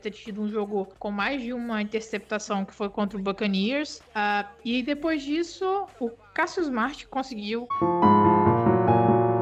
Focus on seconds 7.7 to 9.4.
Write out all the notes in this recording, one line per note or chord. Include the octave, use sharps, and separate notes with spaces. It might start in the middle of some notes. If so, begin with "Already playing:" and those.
Already playing: C#6
F3
G#2 B5
F3
A#2
F#3
A#2 G#5
F#3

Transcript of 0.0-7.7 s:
ter tido um jogo com mais de uma interceptação que foi contra o Buccaneers. Uh, e depois disso isso, o Cassius Smart conseguiu